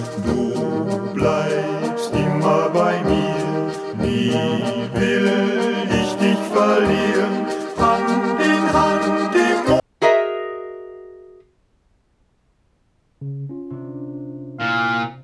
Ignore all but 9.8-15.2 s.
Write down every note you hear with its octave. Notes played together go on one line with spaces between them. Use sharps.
F#4 G#4 A#4 D#5 E5
C#3
C#4 F4
C3 D4
A#2 E4 F5